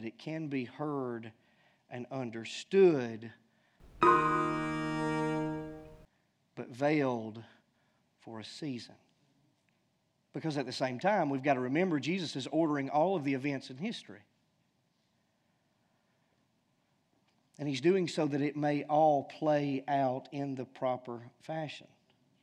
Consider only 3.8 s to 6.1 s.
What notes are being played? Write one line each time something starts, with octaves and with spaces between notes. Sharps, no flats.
D#3 A#3 F4 F#4 C6 D#6 F#6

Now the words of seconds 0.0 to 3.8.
it can be heard and understood,